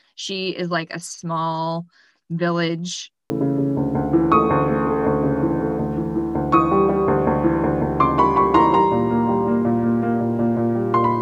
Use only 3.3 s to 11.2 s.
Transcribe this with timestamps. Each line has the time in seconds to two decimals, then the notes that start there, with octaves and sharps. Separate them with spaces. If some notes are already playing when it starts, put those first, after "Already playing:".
Already playing: C#3 E3 A3
3.41 C#3
3.58 C#3
3.77 D2
3.95 D2
4.13 E3
4.32 A3 C#6 D#6
4.50 D2
4.69 A3
4.87 A3
5.06 D2
5.23 C#3
5.42 E3
5.60 A3
5.79 D2
5.97 E3
6.16 E3
6.35 D2
6.52 E3 C#6 D#6
6.71 G3
6.89 G3
7.08 D2
7.27 D2
7.44 E3
7.64 D2
7.82 D2
8.00 C#3 C6 D6
8.18 G3 B5 C#6
8.36 G3 B5 C#6
8.54 E3 A#5 C6
8.73 G3 A#5 C6
8.91 A#2
9.10 A#3
9.29 G3
9.47 A#3
9.65 A#2
9.83 A#3
10.02 A#3
10.20 A#2
10.39 A#2
10.57 A#2
10.75 G3
10.94 A#2 C6
11.04 B5